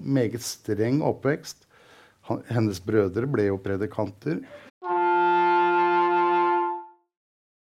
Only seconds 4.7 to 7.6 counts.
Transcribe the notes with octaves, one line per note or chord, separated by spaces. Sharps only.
F4 A5